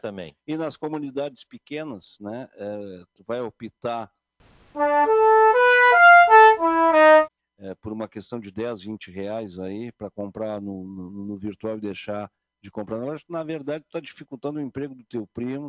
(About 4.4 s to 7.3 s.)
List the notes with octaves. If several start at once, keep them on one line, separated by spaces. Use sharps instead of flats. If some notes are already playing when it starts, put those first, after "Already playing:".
D4
A4
B4
F5
A4
E4
D#4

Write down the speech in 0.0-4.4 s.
também. E nas comunidades pequenas, né, é, tu vai optar